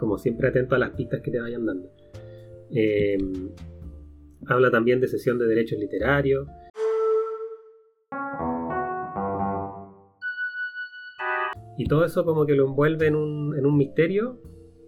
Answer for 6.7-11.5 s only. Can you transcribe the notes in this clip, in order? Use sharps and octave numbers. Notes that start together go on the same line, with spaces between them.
A4
C#4
E2
F#4
G2
G2
F#6
F#4 G4 D#5 G#5 A5 B5